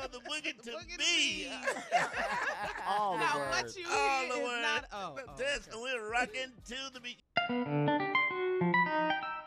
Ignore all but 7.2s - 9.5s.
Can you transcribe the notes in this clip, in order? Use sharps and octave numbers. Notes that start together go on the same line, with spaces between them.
F5
B3
D3
D4
G4
C6
F#4
F3
B5
D#4
G5
E6